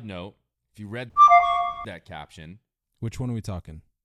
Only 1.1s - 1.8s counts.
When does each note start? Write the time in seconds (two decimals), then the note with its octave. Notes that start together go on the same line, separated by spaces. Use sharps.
1.18 D6
1.30 F5
1.42 C#6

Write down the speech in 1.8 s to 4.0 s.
that caption, Which one are we talking?